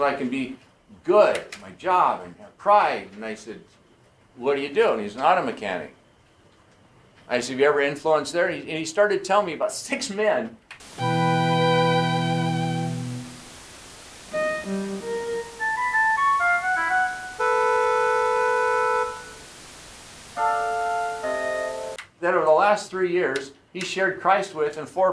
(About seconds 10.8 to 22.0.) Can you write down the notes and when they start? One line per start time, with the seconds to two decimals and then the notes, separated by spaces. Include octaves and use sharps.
10.99 B2 E3 B4 G5
14.33 D#5
14.68 G3
15.04 A#4
15.60 A5
15.77 B5
15.93 A5
16.18 C#6
16.40 F5
16.63 F#5
16.77 E4
16.90 F#5
17.39 A4 B4
20.37 D4 A4 F5
21.23 C3 D#5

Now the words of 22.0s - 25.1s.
that over the last three years he shared Christ with and for